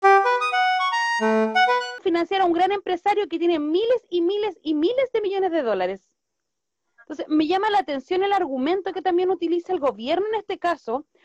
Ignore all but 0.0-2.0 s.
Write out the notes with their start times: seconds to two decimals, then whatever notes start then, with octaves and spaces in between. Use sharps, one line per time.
0.04 G4
0.25 B4
0.41 D#6
0.53 F#5
0.80 C#6
0.92 A#5
1.21 A3
1.55 F#5
1.68 B4
1.80 F#6